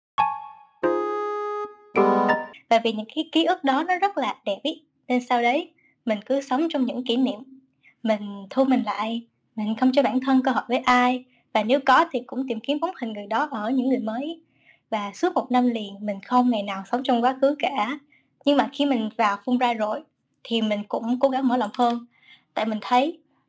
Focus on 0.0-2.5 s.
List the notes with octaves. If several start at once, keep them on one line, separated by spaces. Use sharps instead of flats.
G#5 A5 C#6
D#4 F4 G#4 C5
G3 G#3 B3 G4 A4 D7
D#5 A#5 A6